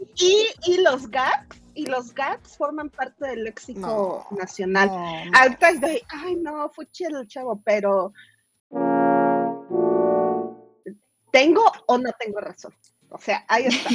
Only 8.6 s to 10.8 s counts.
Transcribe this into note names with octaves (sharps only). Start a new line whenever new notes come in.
C#3 F3 A#3 C#4
A#2 F3 A3 D4 F#4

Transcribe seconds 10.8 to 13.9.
¿tengo o no tengo razón? O sea, ahí está.